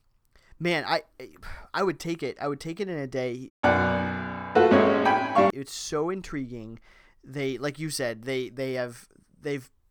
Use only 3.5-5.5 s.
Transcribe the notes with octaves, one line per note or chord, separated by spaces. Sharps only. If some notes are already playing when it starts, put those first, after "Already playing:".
B1 F#2 D5 F#5
A3 F4 F#4 A4 B4
A1 G#3 C4 C#4 C#5
G5 G#5 B5
G3 D4 F5 C#6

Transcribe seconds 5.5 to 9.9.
It's so intriguing. They like you said, they they have they've